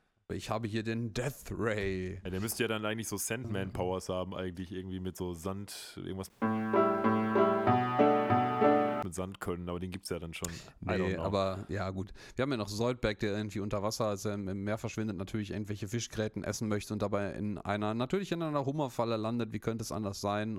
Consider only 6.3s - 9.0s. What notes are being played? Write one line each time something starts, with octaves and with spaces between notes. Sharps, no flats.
A2
G3 E4
A2
G3 E4
B2
A3 D4
B2
A3 D4